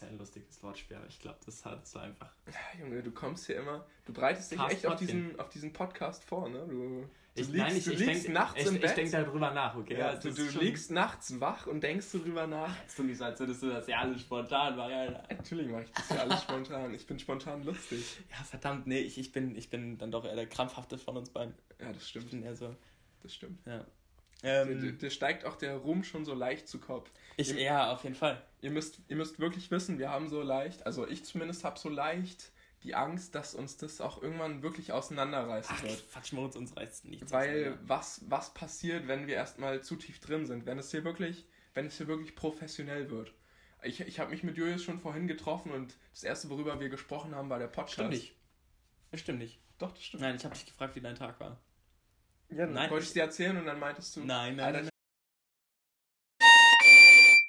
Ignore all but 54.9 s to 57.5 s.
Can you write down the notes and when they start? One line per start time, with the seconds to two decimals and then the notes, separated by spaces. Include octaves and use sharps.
56.42 A#5
56.82 D7